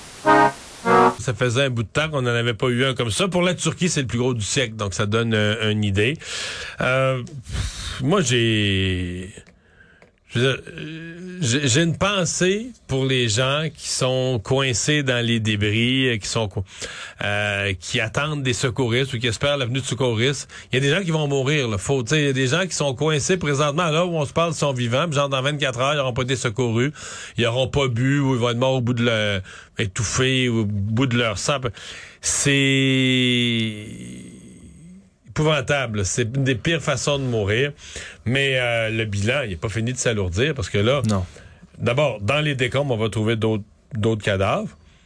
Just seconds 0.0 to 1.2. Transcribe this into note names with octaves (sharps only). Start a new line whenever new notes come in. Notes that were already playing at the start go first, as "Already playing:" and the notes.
C#3 G#3 D#4
B2 F#3 A#3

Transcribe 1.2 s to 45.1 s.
Ça faisait un bout de temps qu'on n'en avait pas eu un comme ça. Pour la Turquie, c'est le plus gros du siècle, donc ça donne euh, une idée. Euh, moi, j'ai Je veux dire, euh, j'ai j'ai une pensée pour les gens qui sont coincés dans les débris, euh, qui sont euh, qui attendent des secouristes ou qui espèrent la venue de secouristes. Il y a des gens qui vont mourir. Là. Faut, il y a des gens qui sont coincés présentement là où on se parle sont vivants. Genre dans 24 heures, ils n'auront pas été secourus, ils n'auront pas bu ou ils vont être morts au bout de leur étouffés ou au bout de leur sang. C'est épouvantable. C'est une des pires façons de mourir. Mais euh, le bilan, il n'est pas fini de s'alourdir parce que là, Non. d'abord, dans les décombres, on va trouver d'autres d'autres cadavres.